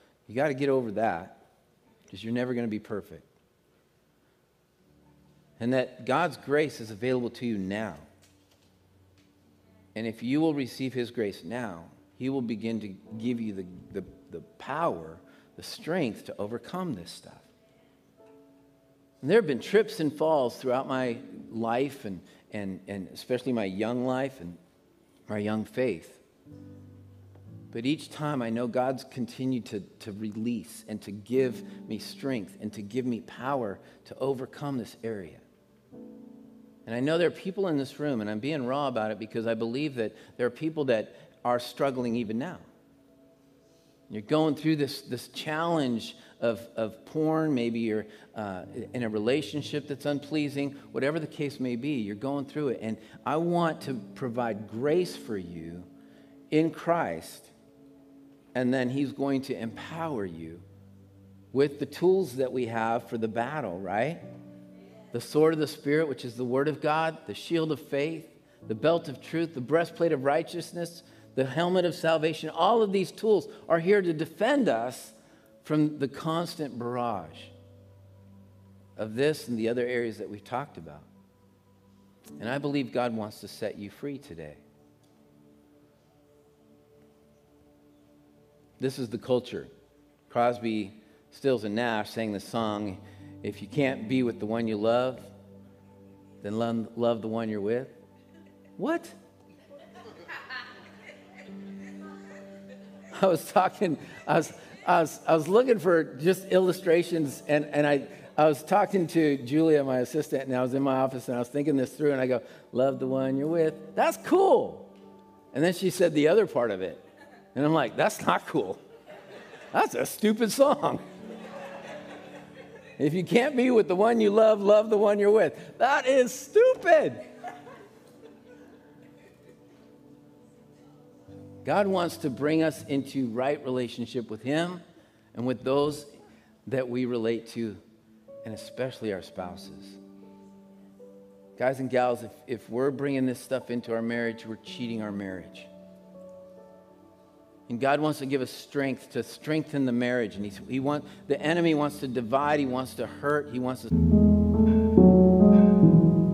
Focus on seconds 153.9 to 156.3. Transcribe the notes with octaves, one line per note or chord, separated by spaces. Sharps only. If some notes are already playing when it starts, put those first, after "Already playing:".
Already playing: E2 A3
G#3
A3
F#3
G#3
E3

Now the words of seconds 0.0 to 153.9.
you got to get over that because you're never going to be perfect and that God's grace is available to you now. And if you will receive His grace now, He will begin to give you the, the, the power, the strength to overcome this stuff. And there have been trips and falls throughout my life, and, and, and especially my young life and my young faith. But each time I know God's continued to, to release and to give me strength and to give me power to overcome this area. And I know there are people in this room, and I'm being raw about it because I believe that there are people that are struggling even now. You're going through this, this challenge of, of porn, maybe you're uh, in a relationship that's unpleasing, whatever the case may be, you're going through it. And I want to provide grace for you in Christ, and then He's going to empower you with the tools that we have for the battle, right? The sword of the Spirit, which is the Word of God, the shield of faith, the belt of truth, the breastplate of righteousness, the helmet of salvation. All of these tools are here to defend us from the constant barrage of this and the other areas that we've talked about. And I believe God wants to set you free today. This is the culture. Crosby, Stills, and Nash sang the song. If you can't be with the one you love, then love, love the one you're with. What? I was talking, I was, I was, I was looking for just illustrations, and, and I, I was talking to Julia, my assistant, and I was in my office and I was thinking this through, and I go, Love the one you're with. That's cool. And then she said the other part of it. And I'm like, That's not cool. That's a stupid song. If you can't be with the one you love, love the one you're with. That is stupid. God wants to bring us into right relationship with Him and with those that we relate to, and especially our spouses. Guys and gals, if, if we're bringing this stuff into our marriage, we're cheating our marriage. And God wants to give us strength to strengthen the marriage. And he want, the enemy wants to divide, he wants to hurt, he wants to